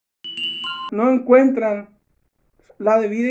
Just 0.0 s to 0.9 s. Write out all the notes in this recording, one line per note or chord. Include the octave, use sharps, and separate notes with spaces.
F#7
F7
F#7
C6 F6 F7